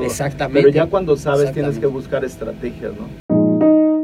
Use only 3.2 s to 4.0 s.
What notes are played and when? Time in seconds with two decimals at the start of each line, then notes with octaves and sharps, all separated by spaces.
3.30 A#2 F3 G#3 D#4
3.61 D#4